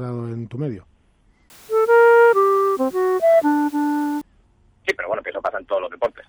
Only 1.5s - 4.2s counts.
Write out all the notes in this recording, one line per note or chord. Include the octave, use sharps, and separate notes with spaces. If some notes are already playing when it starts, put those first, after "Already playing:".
A4
A#4
G4
C4
F#4
E5
D4
D4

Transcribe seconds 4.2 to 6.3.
Sí, pero bueno, que eso pasa en todos los deportes.